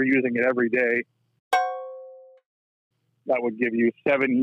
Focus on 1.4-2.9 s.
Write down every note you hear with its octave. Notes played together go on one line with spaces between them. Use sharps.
C5 F#5 C#6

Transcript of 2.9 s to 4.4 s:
that would give you seven